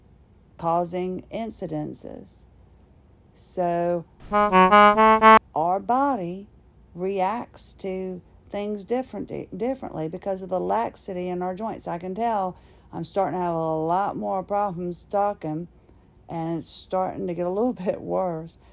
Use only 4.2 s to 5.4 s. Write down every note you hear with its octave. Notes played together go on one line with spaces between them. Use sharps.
G#3
F#3
G#3
A3
A3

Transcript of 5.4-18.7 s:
our body reacts to things different, differently because of the laxity in our joints. I can tell I'm starting to have a lot more problems talking and it's starting to get a little bit worse.